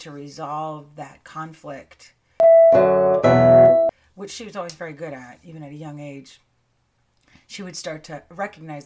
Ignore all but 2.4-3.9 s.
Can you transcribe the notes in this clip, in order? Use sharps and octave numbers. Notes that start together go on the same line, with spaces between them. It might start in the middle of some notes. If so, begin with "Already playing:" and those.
Already playing: E5
F#2 D3 F#3
E2 B2 F#3 E5